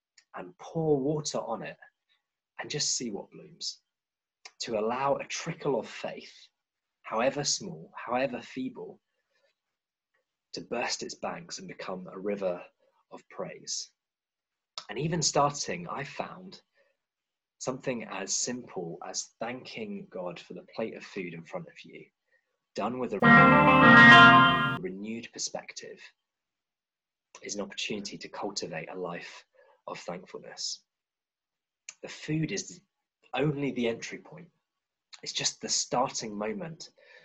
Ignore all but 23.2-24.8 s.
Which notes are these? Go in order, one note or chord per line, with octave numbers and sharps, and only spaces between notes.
D#2 D3 G3 A#3
C4
D4
C4
D2 C3 F3 A#3
A#3
F4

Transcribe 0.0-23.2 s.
and pour water on it and just see what blooms. To allow a trickle of faith, however small, however feeble, to burst its banks and become a river of praise. And even starting, I found something as simple as thanking God for the plate of food in front of you done with a